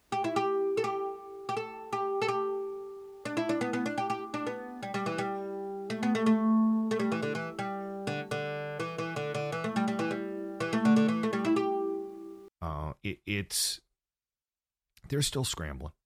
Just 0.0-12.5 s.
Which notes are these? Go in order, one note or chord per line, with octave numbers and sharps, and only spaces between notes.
G4
E4
G4
A4
G4
G4
A4
G4
A4
G4
D4
E4
D4
B3
B3
D4
G4
G4
D4
B3
G3
G3
E3
G3
A3
B3
A3
A3
A3
G3
E3
D3
E3
G3
D3
D3
E3
E3
D3
D3
E3
A3
G3
G3
E3
G3
E3
A3
D3
D3
E3
A3
G3
E4
G4